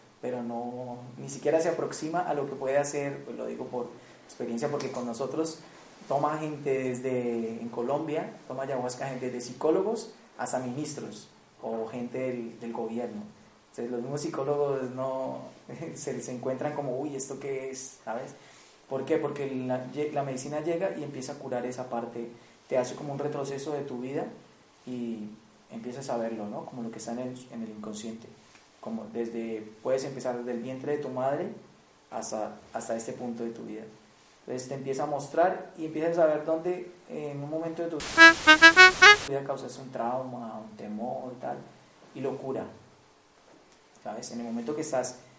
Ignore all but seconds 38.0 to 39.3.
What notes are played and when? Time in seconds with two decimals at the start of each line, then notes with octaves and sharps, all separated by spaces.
38.19 E4
38.47 D#4
38.62 E4
38.77 F#4
39.02 F#4
39.06 G#4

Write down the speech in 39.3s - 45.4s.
vida causas un trauma, un temor, tal, y lo cura. ¿Sabes? En el momento que estás